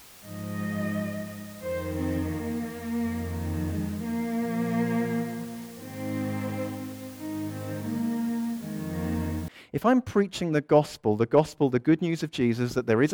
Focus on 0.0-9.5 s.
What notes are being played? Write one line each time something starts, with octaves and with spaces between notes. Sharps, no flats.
G#2 F3 D#5
F2 D#3 C5
C4
A#3
F2 D#3
G#3
A#3
A#2 F3
G#2 D#3 C4
G#2 D#3 D#4
C4
A#3
F2 D#3 G#3
A#3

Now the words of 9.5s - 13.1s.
If I'm preaching the gospel, the gospel, the good news of Jesus, that there is